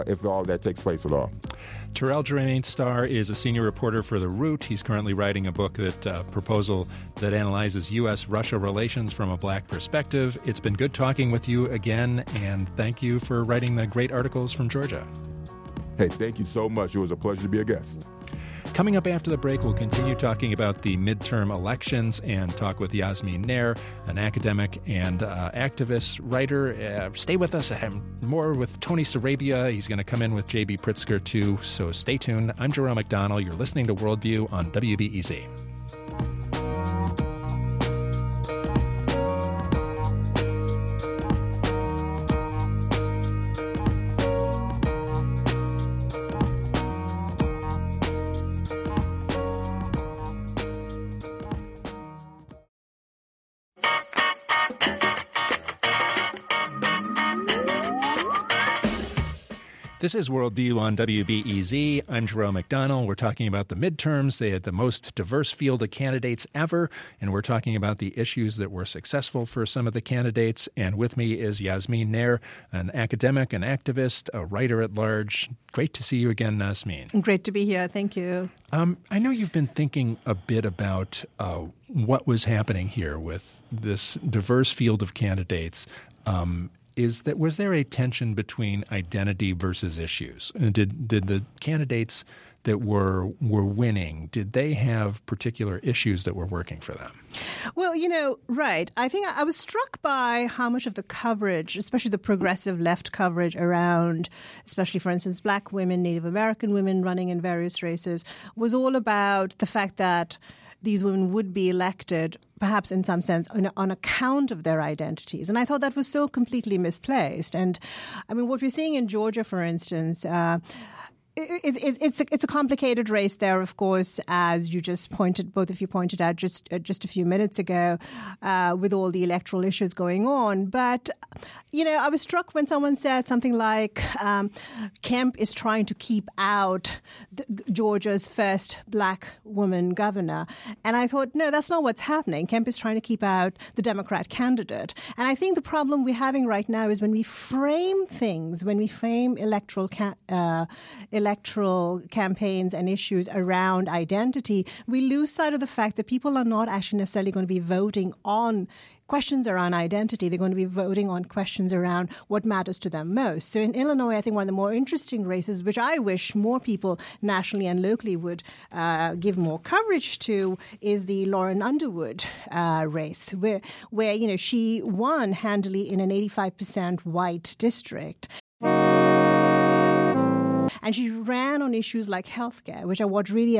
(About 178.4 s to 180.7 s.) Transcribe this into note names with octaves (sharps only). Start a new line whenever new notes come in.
C#3 F#3 A#3 D#4 F#4
A2 E3 G3 C4